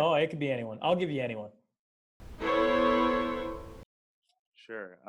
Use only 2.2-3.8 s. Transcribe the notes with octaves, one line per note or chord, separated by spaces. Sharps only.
B3 E4 A4 C5 C#5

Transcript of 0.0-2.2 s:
Oh no, it could be anyone. I'll give you anyone.